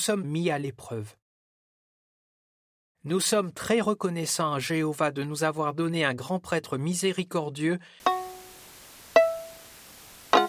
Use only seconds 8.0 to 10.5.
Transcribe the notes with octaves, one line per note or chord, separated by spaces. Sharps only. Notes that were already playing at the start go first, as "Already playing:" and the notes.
F#4
E5
G#3 F4 F#5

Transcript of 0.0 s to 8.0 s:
sommes mis à l'épreuve. Nous sommes très reconnaissants à Jéhovah de nous avoir donné un grand prêtre miséricordieux